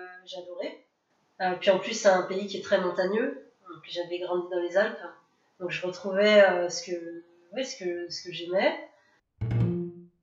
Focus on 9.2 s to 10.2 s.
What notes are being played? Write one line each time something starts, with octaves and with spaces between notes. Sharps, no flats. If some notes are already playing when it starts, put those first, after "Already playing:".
A2
A#2
F3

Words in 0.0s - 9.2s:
j'adorais. Puis en plus, c'est un pays qui est très montagneux. J'avais grandi dans les Alpes. Donc je retrouvais ce que, ouais, ce que, ce que j'aimais.